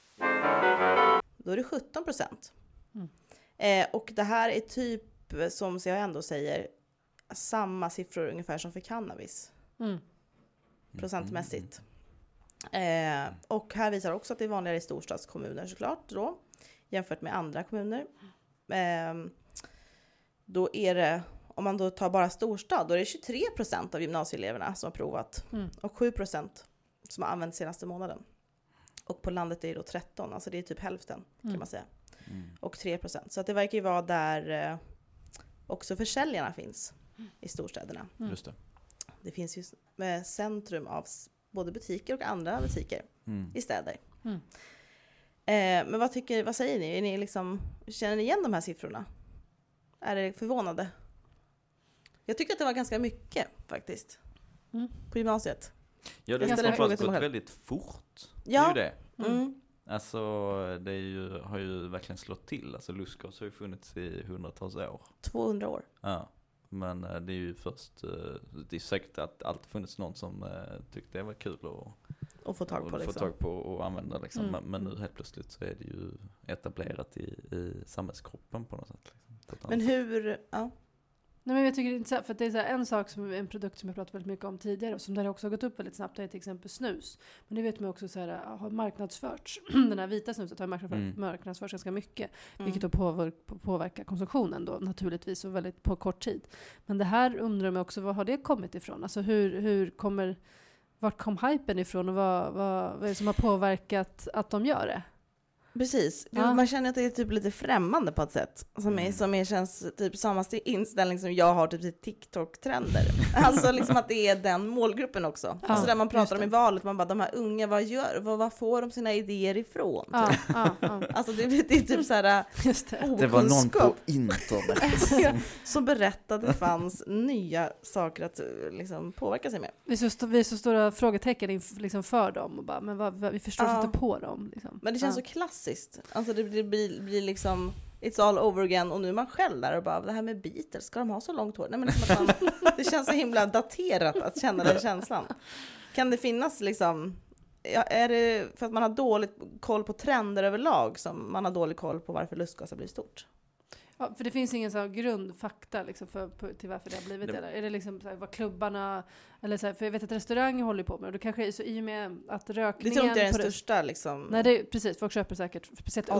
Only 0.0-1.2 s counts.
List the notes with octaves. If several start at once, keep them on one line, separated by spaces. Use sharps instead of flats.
F2 G#2 D4 F4 C5
D3 E3 G#3 A#3 C#4
F#3 G#3 B4
F#2
G3 B3 F4 F#4 A4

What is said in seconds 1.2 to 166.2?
då är det 17%. Mm. Eh, och det här är typ, som CAN då säger, samma siffror ungefär som för cannabis. Mm. Procentmässigt. Eh, och här visar också att det är vanligare i storstadskommuner såklart då. Jämfört med andra kommuner. Eh, då är det, om man då tar bara storstad, då är det 23 procent av gymnasieeleverna som har provat. Mm. Och 7 procent som har använt senaste månaden. Och på landet är det då 13, alltså det är typ hälften kan Mm. man säga. Mm. Och 3 procent. Så att det verkar ju vara där eh, också försäljarna finns i storstäderna. Mm. Just det. Det finns ju med centrum av både butiker och andra butiker Mm. i städer. Mm. Eh, men vad, tycker, vad säger ni? Är ni liksom, känner ni igen de här siffrorna? Är det förvånade? Jag tycker att det var ganska mycket faktiskt. Mm. På gymnasiet. Ja, det har framförallt gått väldigt fort. Ja. Det är ju det. Mm. Alltså, det är ju, har ju verkligen slått till. Alltså, lustgas har ju funnits i hundratals år. 200 år. Ja. Men eh, det är ju först, eh, det är säkert att allt funnits någon som tyckte det var kul att Att få tag på liksom. få tag på och använda liksom. Mm. Men, men nu helt plötsligt så är det ju etablerat i, i samhällskroppen på något sätt. Liksom. Men hur, ja. Nej, men jag tycker det är intressant, för det är så här, en sak som en produkt som jag pratat väldigt mycket om tidigare och som där också har gått upp väldigt snabbt är till exempel snus. Men det vet man också så här, har marknadsförts, den här vita snuset har marknadsförts, Mm. marknadsförts ganska mycket. Mm. Vilket då påver, på- påverkar konsumtionen då naturligtvis och väldigt på kort tid. Men det här undrar man också, var har det kommit ifrån? Alltså hur, hur kommer, vart kom hypen ifrån och vad, vad, vad är det som har påverkat att de gör det? Precis. Ja. Man känner att det är typ lite främmande på ett sätt. Som, är, Mm. som är, känns typ samma inställning som jag har typ till TikTok-trender. alltså liksom att det är den målgruppen också. Ja, alltså där man pratar om i valet, man bara de här unga, vad gör, vad, vad får de sina idéer ifrån? Ja, Typ. ja, ja, Alltså det, det är typ så här just det. Det var någon på internet. som berättade att det fanns nya saker att liksom, påverka sig med. Vi är så, vi är så stora frågetecken liksom för dem och bara, men vad, vad, vi förstår Ja. inte på dem. Liksom. Men det känns ja. så klassiskt. Alltså det blir, blir, blir liksom It's all over again och nu är man själv där och bara det här med Beatles, ska de ha så långt hår? Nej men liksom man, det känns så himla daterat att känna den känslan. Kan det finnas liksom, är det för att man har dåligt koll på trender överlag som man har dålig koll på varför lustgas har blivit stort? Ja, för det finns ingen så här grundfakta liksom för, på, till varför det har blivit det. Eller är det liksom så här, vad klubbarna, eller så här, för jag vet att restauranger håller på med det. Och det kanske är så i och med att Det rökningen... tror inte är på den största liksom, Nej, det är, precis. Folk köper säkert, speciellt unga.